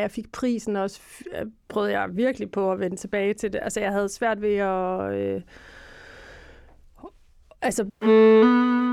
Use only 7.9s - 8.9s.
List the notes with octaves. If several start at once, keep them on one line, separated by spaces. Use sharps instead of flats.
A3
B3